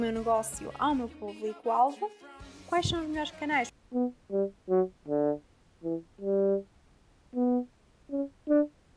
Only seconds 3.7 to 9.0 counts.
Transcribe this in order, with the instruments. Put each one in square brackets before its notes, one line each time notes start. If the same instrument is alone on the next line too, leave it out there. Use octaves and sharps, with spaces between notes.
[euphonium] B3
G3
F#3
D3
E3
G3
B3
C#4
D4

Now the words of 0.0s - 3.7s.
meu negócio ao meu público-alvo, quais são os melhores canais